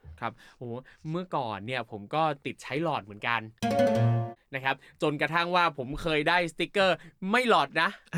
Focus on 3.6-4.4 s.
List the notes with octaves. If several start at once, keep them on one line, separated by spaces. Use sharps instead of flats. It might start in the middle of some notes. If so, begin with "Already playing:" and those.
A#3
C#4
B3
A3
A#2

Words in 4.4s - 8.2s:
นะครับ จนกระทั่งว่าผมเคยได้สติกเกอร์ไม่หลอดนะ